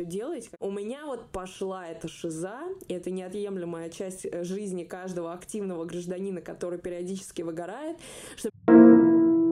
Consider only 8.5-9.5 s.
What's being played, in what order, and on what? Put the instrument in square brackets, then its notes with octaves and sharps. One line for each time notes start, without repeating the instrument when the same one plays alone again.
[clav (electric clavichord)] A#3 F4 C5 [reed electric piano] E4